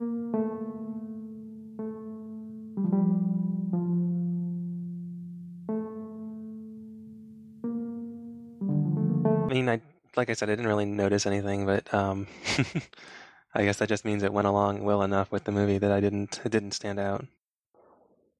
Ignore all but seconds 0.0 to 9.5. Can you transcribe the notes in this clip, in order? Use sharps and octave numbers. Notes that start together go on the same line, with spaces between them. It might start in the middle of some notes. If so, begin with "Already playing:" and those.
Already playing: A#3
A3
A3
G3
F3
G3
F3
A3
A#3
G3
D3
D#3
F3
A3
A#3
A3